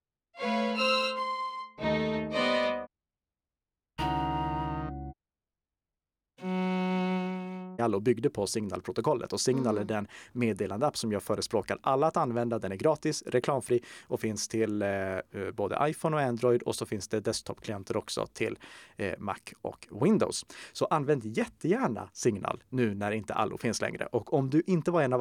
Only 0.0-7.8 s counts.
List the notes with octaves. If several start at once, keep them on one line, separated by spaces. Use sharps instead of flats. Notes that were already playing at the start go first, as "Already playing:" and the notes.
A3 B4 C#5 F5
C5 E6 F6
C6
D#2 A3 D#4
G3 B3 C5 D5 D#5
C#2 D#3 C#4 E4 F#5 A#5
F#3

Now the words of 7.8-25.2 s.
Allo byggde på Signal-protokollet och Signal mm. är den meddelandeapp som jag förespråkar alla att använda. Den är gratis, reklamfri och finns till både iPhone och Android och så finns det desktop-klienter också till Mac och Windows. Så använd jättegärna Signal nu när inte Allo finns längre. Och om du inte var en av